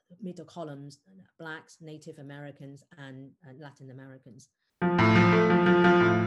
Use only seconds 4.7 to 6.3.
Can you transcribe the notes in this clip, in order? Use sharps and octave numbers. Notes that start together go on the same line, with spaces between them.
F3
A2
F3
A3
F3
F3
F3
A2